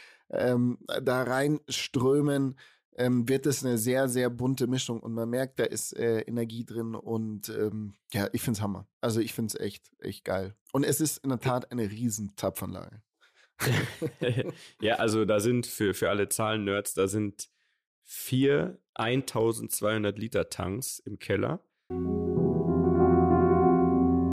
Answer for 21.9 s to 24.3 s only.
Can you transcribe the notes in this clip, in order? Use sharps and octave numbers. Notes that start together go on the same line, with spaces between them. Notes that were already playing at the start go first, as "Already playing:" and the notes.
Already playing: F2 F#4
G#3
F#4
E3 G4
G4
F2 F4
F#4
F4
F2 F#4
C3 F4
F#4
F4
F2 F#4
F2